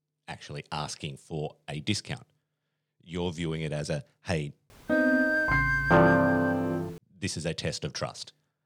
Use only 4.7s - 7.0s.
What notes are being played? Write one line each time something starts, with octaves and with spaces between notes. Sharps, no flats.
B3 C4 D#4 G6
A1 C#3 C6 C7
G2 C3 E3 F3 C4 F4 A4 D5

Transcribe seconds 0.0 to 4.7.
actually asking for a discount. You're viewing it as a, hey,